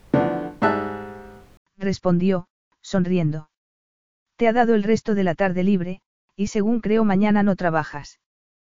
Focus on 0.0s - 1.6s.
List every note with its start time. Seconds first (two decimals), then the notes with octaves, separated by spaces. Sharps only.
0.14 D3 E3 F3 A3 B3 D4
0.62 G#2 G3 G#4 E5 A5 F#6